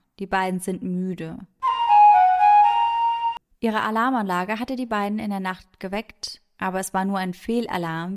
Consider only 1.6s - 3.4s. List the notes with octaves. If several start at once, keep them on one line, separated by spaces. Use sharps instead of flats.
C6
A#5
G#5
F#5
G#5
A#5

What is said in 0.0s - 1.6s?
Die beiden sind müde.